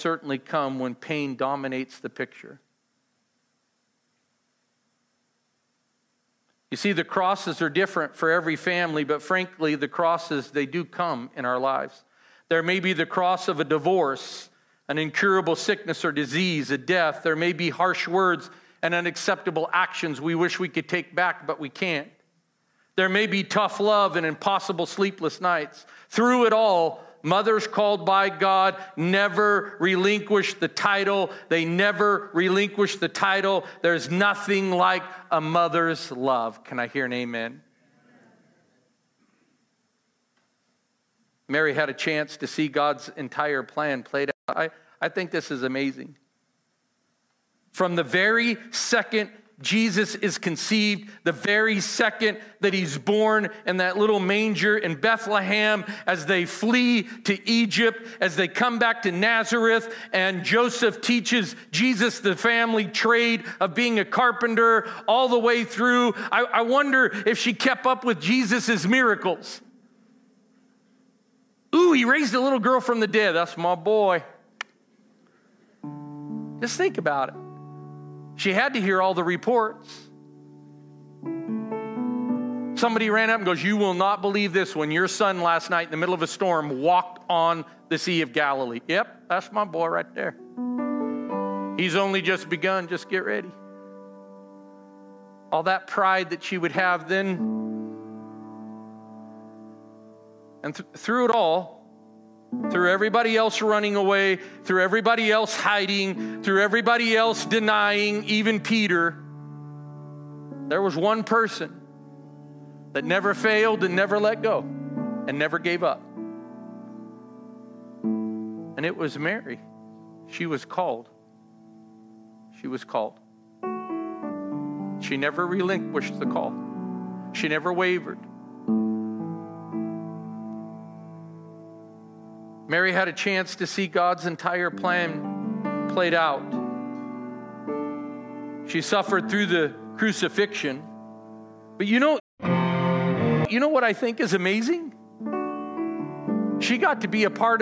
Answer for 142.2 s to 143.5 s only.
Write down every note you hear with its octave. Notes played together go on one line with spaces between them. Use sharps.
C3 F3
A#2 D#3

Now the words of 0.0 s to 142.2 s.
certainly come when pain dominates the picture. You see, the crosses are different for every family, but frankly, the crosses, they do come in our lives. There may be the cross of a divorce, an incurable sickness or disease, a death. There may be harsh words and unacceptable actions we wish we could take back, but we can't. There may be tough love and impossible sleepless nights. Through it all, mothers called by God never relinquish the title. They never relinquish the title. There's nothing like a mother's love. Can I hear an amen? Mary had a chance to see God's entire plan played out. I, I think this is amazing. From the very second Jesus is conceived, the very second that he's born in that little manger in Bethlehem, as they flee to Egypt, as they come back to Nazareth, and Joseph teaches Jesus the family trade of being a carpenter all the way through. I, I wonder if she kept up with Jesus' miracles. Ooh, he raised a little girl from the dead. That's my boy. Just think about it. She had to hear all the reports. Somebody ran up and goes, You will not believe this when your son last night in the middle of a storm walked on the Sea of Galilee. Yep, that's my boy right there. He's only just begun. Just get ready. All that pride that she would have then. And th- through it all, through everybody else running away, through everybody else hiding, through everybody else denying, even Peter, there was one person that never failed and never let go and never gave up. And it was Mary. She was called. She was called. She never relinquished the call, she never wavered. Mary had a chance to see God's entire plan played out. She suffered through the crucifixion. But you know,